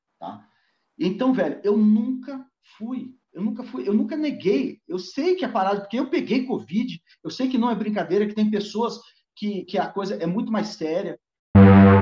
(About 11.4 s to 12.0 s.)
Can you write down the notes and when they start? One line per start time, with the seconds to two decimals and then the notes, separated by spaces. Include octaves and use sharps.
11.55 G2